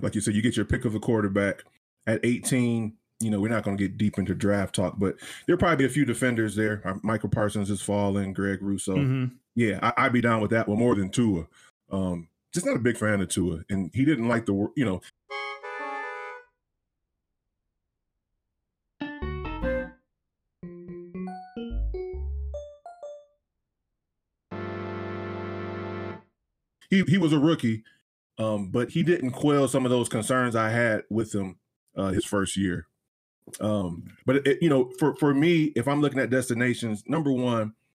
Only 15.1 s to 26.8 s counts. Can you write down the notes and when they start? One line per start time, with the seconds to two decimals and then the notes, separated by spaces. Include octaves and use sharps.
15.30 G#4 C#5 C6 C#6
15.63 G#4 A4 B4 D5
15.80 C#4 D4
16.02 B4
19.01 D4
19.22 D2 F#4
19.45 F1 D#4 A4
19.62 A#1 F3 B3 D4 C5
20.63 F3
20.88 F3
21.15 F#3
21.27 F#5
21.57 A#3
21.70 G#1
21.94 F#4
22.13 C#2
22.54 D5
22.86 F5
23.03 D5
24.51 G2 F3 A3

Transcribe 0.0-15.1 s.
Like you said, you get your pick of a quarterback at 18. You know, we're not going to get deep into draft talk, but there'll probably be a few defenders there. Uh, Micah Parsons is falling, Greg Rousseau. Mhm. Yeah, I, I'd be down with that one more than Tua. Um, just not a big fan of Tua, and he didn't like the you know